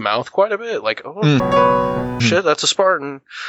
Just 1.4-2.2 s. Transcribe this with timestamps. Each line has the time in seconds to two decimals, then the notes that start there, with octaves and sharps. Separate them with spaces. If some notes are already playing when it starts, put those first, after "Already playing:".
Already playing: C#2 B2 F#3 B3 C#5
1.52 C#5
1.56 B4
1.96 B2